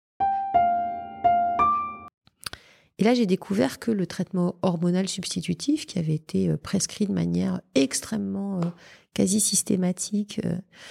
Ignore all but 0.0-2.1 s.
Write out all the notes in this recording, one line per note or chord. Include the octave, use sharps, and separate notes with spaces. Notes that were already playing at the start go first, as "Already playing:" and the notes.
G5
F5
F5
D6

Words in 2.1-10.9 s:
et là, j'ai découvert que le traitement hormonal substitutif, qui avait été euh, prescrit de manière extrêmement euh, quasi systématique